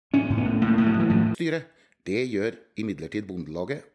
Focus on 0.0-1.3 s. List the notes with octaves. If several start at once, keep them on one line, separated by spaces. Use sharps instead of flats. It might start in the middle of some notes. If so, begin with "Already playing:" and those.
A2 C#4
A2
B3
A2
A2 A#3
A2
F#3
A2
E3
A2 F3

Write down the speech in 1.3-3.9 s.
styre. Det gjør imidlertid Bondelaget,